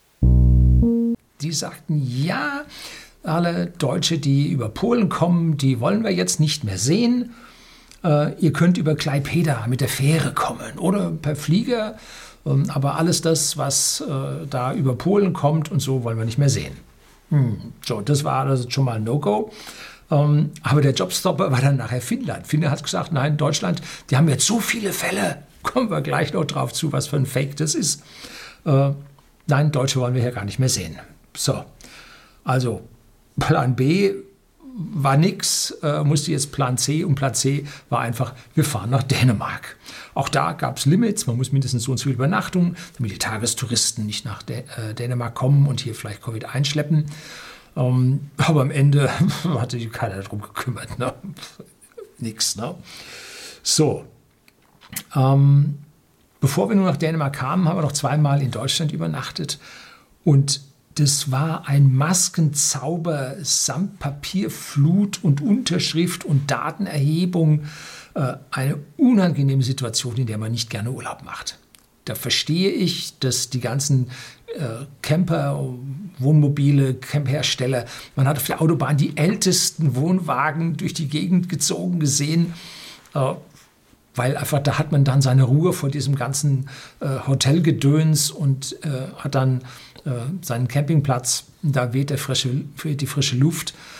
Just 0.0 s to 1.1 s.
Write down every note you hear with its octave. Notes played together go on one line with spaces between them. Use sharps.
B1
A#3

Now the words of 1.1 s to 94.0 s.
die sagten, ja, alle Deutsche, die über Polen kommen, die wollen wir jetzt nicht mehr sehen. Äh, ihr könnt über Klaipeda mit der Fähre kommen oder per Flieger. Ähm, aber alles das, was äh, da über Polen kommt und so, wollen wir nicht mehr sehen. Hm, so, das war also schon mal ein No-Go. Ähm, aber der Jobstopper war dann nachher Finnland. Finnland hat gesagt, nein, Deutschland, die haben jetzt so viele Fälle. Kommen wir gleich noch drauf zu, was für ein Fake das ist. Äh, nein, Deutsche wollen wir hier gar nicht mehr sehen. So, also Plan B war nichts, äh, musste jetzt Plan C und Plan C war einfach, wir fahren nach Dänemark. Auch da gab es Limits, man muss mindestens so und so viel Übernachtung, damit die Tagestouristen nicht nach Dä äh, Dänemark kommen und hier vielleicht Covid einschleppen. Ähm, aber am Ende hatte sich keiner darum gekümmert. Ne? Nix. Ne? So. Ähm, bevor wir nur nach Dänemark kamen, haben wir noch zweimal in Deutschland übernachtet. Und das war ein Maskenzauber samt Papierflut und Unterschrift und Datenerhebung. Äh, eine unangenehme Situation, in der man nicht gerne Urlaub macht. Da verstehe ich, dass die ganzen äh, Camper, Wohnmobile, Camphersteller, man hat auf der Autobahn die ältesten Wohnwagen durch die Gegend gezogen gesehen. Äh, weil einfach da hat man dann seine Ruhe vor diesem ganzen Hotelgedöns und hat dann seinen Campingplatz. Da weht, der frische, weht die frische Luft